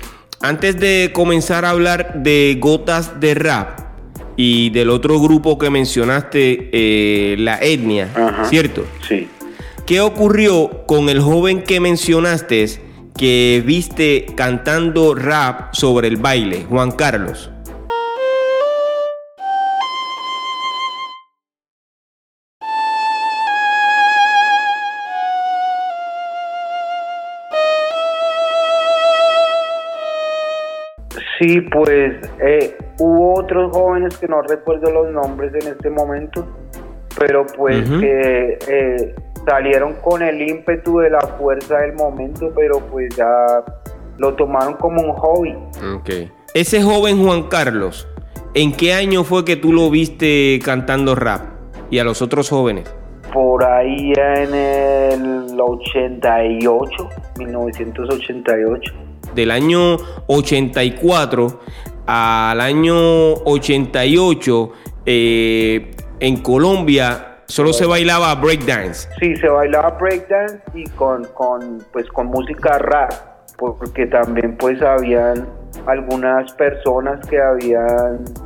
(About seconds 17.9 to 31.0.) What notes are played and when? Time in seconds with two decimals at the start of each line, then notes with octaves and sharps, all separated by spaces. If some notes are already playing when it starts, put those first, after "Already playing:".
Already playing: A#4
18.19 C5
18.60 D5
19.41 G5
19.81 C6
20.22 C6
22.65 A5
23.47 G#5
25.09 F#5
25.90 F5
27.52 D#5
27.93 E5
29.96 D#5